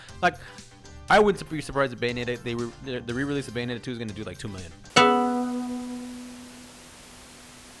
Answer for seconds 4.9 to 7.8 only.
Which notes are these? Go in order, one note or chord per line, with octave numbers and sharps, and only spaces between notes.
B3 E5 F#5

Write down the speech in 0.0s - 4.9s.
like. I wouldn't be surprised if Bayonetta they re, the, the re-release of Bayonetta two is gonna do like two million.